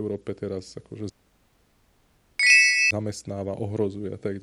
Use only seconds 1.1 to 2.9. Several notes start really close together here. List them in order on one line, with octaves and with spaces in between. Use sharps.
C#7 B6 D#7 E7